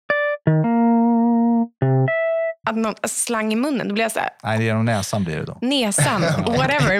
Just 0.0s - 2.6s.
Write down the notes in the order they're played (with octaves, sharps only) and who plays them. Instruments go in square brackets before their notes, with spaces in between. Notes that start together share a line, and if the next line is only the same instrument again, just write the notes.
[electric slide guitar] D5
D#3
A#3
C3
E5